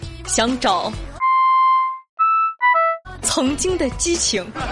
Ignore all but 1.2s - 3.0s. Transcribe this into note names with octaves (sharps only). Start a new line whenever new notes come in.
C6
E6
B5
E5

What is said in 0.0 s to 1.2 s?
想找